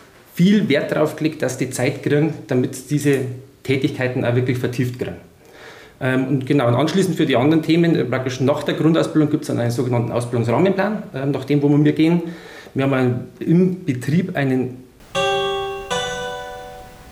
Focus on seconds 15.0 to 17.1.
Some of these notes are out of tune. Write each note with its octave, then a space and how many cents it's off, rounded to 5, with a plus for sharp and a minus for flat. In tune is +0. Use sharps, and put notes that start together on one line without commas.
G4 +0 C#5 +0
B4 +0 D5 -10 F#5 +20